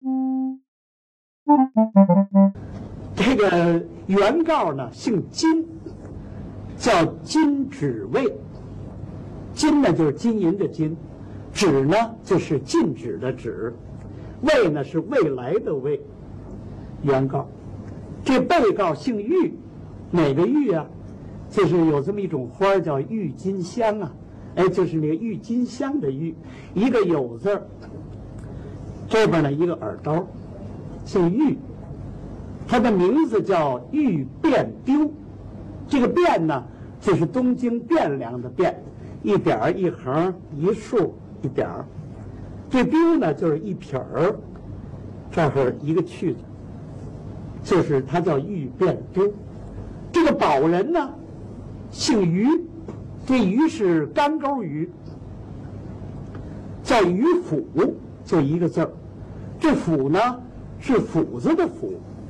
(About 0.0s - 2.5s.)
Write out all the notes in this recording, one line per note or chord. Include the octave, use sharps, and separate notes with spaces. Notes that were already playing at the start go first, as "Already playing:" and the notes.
C4
D4
C4
A3
G3
F3
G3
G3